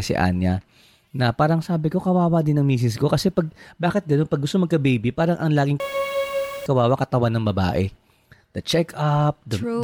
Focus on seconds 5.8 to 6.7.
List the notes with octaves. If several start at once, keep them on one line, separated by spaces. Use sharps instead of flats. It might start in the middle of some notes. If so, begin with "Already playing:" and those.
Already playing: C#5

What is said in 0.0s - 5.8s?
si Anya. Na parang sabi ko, kawawa din ng misis ko. Kasi pag, bakit gano'n? Pag gusto magka-baby, parang ang laging